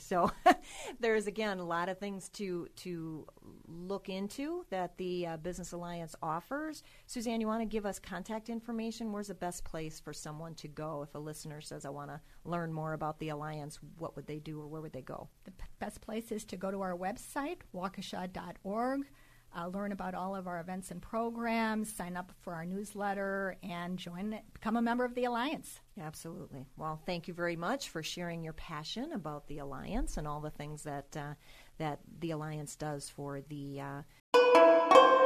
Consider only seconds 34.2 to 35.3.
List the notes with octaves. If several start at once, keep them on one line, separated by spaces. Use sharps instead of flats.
B4
E4
F#4 C5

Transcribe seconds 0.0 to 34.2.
So there's again a lot of things to to look into that the uh, Business Alliance offers. Suzanne, you want to give us contact information? Where's the best place for someone to go if a listener says I want to learn more about the alliance? What would they do, or where would they go? The p- best place is to go to our website, waukesha.org uh, learn about all of our events and programs, sign up for our newsletter, and join, become a member of the Alliance. Absolutely. Well, thank you very much for sharing your passion about the Alliance and all the things that uh, that the Alliance does for the uh,